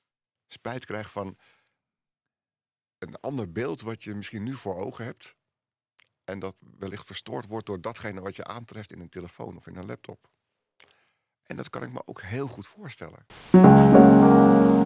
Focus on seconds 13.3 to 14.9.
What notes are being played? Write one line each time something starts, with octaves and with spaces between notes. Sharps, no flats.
F#3
C#2 G#3
C#3 G#3 A#3 F#4 C#5
A#3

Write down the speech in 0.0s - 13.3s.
Spijt krijg van een ander beeld wat je misschien nu voor ogen hebt. En dat wellicht verstoord wordt door datgene wat je aantreft in een telefoon of in een laptop. En dat kan ik me ook heel goed voorstellen.